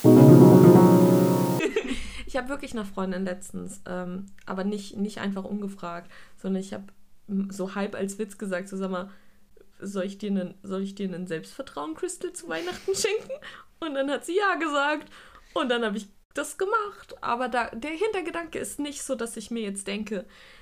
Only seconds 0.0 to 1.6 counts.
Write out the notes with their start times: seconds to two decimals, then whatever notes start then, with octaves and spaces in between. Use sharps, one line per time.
0.04 B2 G#3 D#4 F#4
0.16 C#3
0.28 F3
0.40 F#3
0.52 F#3
0.63 F3
0.75 F#3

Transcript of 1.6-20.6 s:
ich hab wirklich einer Freundin letztens, ähm, aber nicht, nicht einfach umgefragt, sondern ich habe so halb als Witz gesagt, so sag mal, soll ich dir einen, soll ich dir einen Selbstvertrauen-Crystal zu Weihnachten schenken? Und dann hat sie ja gesagt. Und dann habe ich das gemacht. Aber da, der Hintergedanke ist nicht so, dass ich mir jetzt denke,